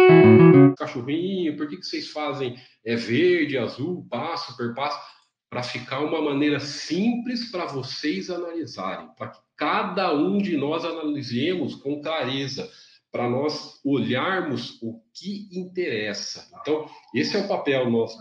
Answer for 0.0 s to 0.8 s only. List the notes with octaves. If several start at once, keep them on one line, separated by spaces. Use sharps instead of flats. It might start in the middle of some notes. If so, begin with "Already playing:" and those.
Already playing: F#4
E3
A2
E3
C#3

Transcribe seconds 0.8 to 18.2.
cachorrinhos? Por que, que vocês fazem é, verde, azul, passo, super passo? Para ficar uma maneira simples para vocês analisarem, para que cada um de nós analisemos com clareza para nós olharmos o que interessa. Então, esse é o papel nosso